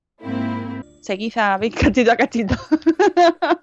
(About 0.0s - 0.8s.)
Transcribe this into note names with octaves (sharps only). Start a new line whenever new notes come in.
G#2 A#3 C4 E4